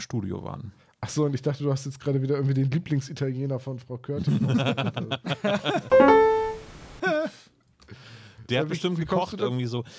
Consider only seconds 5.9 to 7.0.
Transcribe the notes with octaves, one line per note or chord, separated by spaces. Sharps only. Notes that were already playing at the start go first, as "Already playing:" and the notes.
C5
C#4
A4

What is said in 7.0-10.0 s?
Der Ja, hat wie- bestimmt wie gekocht irgendwie so.